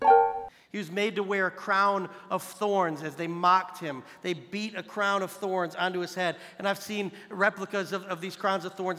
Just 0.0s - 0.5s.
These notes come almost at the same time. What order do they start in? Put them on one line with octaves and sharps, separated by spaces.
C#5 A5 G5 A#4